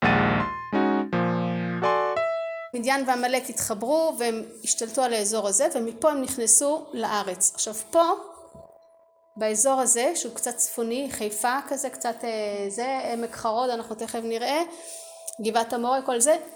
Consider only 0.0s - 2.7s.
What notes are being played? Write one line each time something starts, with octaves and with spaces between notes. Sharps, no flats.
A#1 D#2 G#3 F#5 A6 D#7
C6
G#3 C#4 D#4 F#4
A#2 F3
F#4 A4 D5 G#5 C6
E5